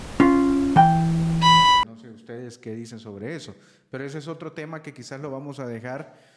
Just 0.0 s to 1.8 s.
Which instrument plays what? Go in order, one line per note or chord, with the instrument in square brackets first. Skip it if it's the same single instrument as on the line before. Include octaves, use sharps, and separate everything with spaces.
[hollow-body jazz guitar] C#4 F4
E3 G5
[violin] B5